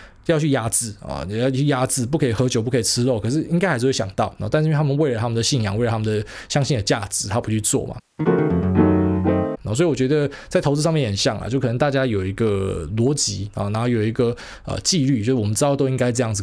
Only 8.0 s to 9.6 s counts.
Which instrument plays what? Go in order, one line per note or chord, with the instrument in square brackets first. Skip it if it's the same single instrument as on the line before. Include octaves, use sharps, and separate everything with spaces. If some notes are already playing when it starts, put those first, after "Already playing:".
[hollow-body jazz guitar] D#3
[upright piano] C#3 A3 C#4 F#4 A#4 [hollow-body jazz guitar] F3
[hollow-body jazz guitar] D#3
F2
F#2
[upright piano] D#2 D#3 F#3 A3 D#4
D#3 A3 C4 D#4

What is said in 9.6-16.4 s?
然后所以我觉得在投资上面也像啊，就可能大家有一个逻辑啊，然后有一个呃纪律，就是我们知道都应该这样子。